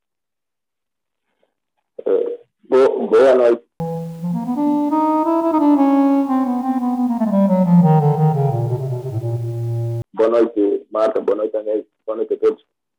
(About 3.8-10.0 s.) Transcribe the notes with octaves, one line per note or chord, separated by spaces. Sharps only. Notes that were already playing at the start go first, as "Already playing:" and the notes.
Already playing: E3
F3
A#3
B3
D4
D#4
E4
E4
D#4
D4
C#4
C4
B3
C4
B3
B3
A#3
A3
G#3
G3
F#3
F3
D#3
D3
D#3
C#3
A#2
B2
C3
B2
C3
A2
A#2
A#2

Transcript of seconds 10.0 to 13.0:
Boa noite, Marta. Boa noite, Anel. Boa noite a todos.